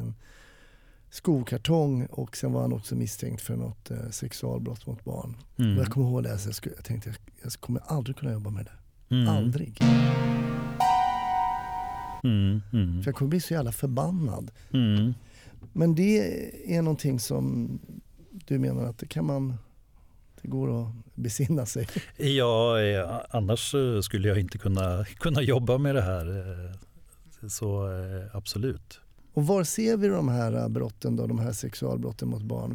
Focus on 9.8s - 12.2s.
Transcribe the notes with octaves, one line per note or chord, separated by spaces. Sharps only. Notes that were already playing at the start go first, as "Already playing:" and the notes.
C3 D#3 A#3
F#5 G5 A#5 B5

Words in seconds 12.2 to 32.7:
Mm, mm, För jag kommer bli så jävla förbannad. mm. Men det är någonting som du menar att det kan man, Det går att besinna sig. Ja, eh, annars eh, skulle jag inte kunna, kunna jobba med det här. eh, Så eh, absolut. Och var ser vi de här äh, brotten då, de här sexualbrotten mot barn?